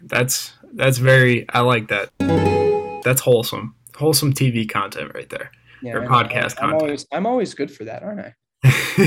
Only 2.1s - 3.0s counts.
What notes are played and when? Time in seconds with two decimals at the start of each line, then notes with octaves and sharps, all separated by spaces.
2.20 C#4
2.29 E3
2.37 A4
2.45 G#4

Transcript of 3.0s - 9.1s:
That's wholesome. Wholesome TV content right there. Yeah, or podcast I'm content. Always, I'm always good for that, aren't I?